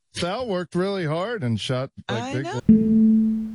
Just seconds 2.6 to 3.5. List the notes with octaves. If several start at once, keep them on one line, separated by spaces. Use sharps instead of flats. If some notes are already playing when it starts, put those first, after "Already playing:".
A3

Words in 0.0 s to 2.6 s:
Sal worked really hard and shot like I big loads.